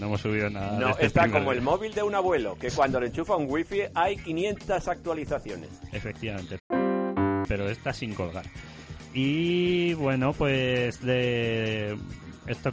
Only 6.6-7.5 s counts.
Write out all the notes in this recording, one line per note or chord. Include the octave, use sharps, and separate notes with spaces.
G3 C4 F4
G2